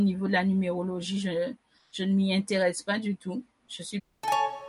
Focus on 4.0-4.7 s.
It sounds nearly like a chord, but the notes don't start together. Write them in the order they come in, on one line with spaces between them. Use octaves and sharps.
A4 G#5 C#5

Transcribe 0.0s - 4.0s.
niveau de la numérologie, je, je ne m'y intéresse pas du tout. Je suis